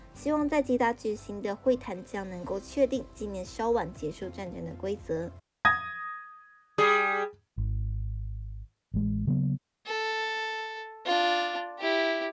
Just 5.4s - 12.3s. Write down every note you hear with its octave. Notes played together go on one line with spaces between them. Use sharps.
D#6 G#6 A#6
G3 G#4
G#1
A1 G#3
C#3 F#3 A#3 B3
A4
D4 F4
E4 G4